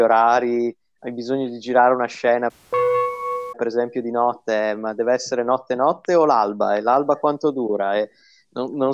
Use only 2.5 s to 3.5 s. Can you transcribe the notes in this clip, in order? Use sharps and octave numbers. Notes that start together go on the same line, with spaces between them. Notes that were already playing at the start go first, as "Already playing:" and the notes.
B4 C#6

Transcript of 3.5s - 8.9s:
per esempio, di notte, ma deve essere notte notte o l'alba? E l'alba quanto dura? E non, non